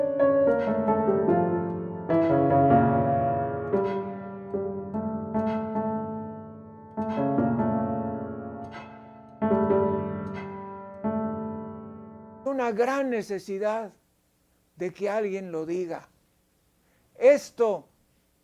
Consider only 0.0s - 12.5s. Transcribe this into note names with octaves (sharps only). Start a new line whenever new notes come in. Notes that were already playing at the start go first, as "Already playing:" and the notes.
Already playing: C#4 D4 C#5 D5
C#4 C#5
A#3 A#4
A3 A4
A3 A4
G3 G4
F3 F4
E3 E4
C#3 C#4
C#3 C#4
A#2 A#3
G3
G3
A3
A3
A3
A3
C#3 C#4
A#2 A#3
A3
A3
G3
G3
A3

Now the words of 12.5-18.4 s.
una gran necesidad de que alguien lo diga. Esto